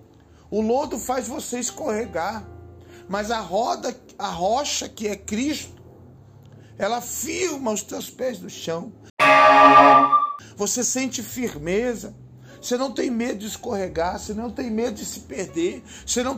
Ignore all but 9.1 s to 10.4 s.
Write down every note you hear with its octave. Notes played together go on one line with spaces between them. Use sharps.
C#3 D#5 G#5 A#5 D6